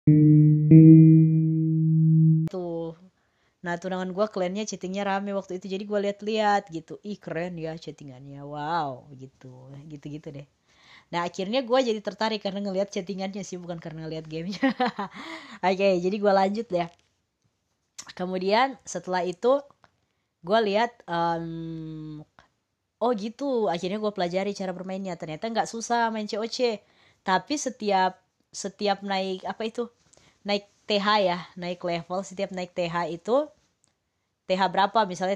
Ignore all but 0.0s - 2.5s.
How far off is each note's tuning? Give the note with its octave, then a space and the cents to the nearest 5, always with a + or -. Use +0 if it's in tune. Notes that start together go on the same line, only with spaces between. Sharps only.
D#3 -45
D#3 +45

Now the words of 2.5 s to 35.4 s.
tuh nah tunangan gue clannya chattingnya rame waktu itu jadi gue lihat-lihat gitu. Ih keren ya chattingannya. Wow gitu. Gitu-gitu deh. Nah akhirnya gue jadi tertarik karena ngelihat chattingannya sih bukan karena ngelihat gamenya. Oke okay, jadi gue lanjut deh. Kemudian setelah itu gue lihat um, oh gitu. Akhirnya gue pelajari cara bermainnya. Ternyata nggak susah main COC tapi setiap setiap naik apa itu? Naik TH ya naik level setiap naik TH itu TH berapa? Misalnya